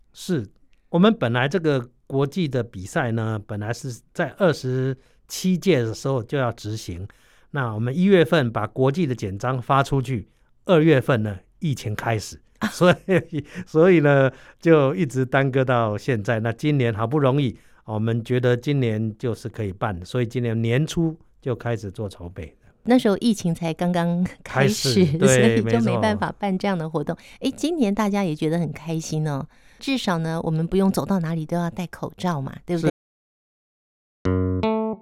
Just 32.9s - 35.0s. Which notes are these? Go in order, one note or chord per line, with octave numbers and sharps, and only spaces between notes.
F#2
A3